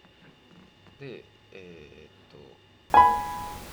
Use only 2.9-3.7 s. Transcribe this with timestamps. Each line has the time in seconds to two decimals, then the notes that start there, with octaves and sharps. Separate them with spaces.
2.94 G#5 B5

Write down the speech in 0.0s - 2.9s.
でえーっと